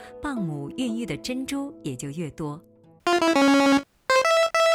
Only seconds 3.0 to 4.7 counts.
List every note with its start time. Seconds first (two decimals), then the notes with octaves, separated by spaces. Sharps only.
3.07 F4
3.21 E4
3.36 C#4
4.10 C5
4.25 E5
4.54 E5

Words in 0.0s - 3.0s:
蚌母孕育的珍珠也就越多。